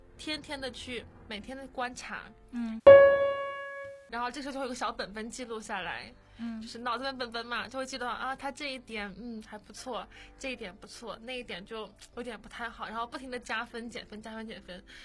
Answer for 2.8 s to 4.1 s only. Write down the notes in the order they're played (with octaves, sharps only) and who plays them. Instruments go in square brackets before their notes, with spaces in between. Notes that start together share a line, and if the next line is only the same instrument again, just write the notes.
[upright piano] C#5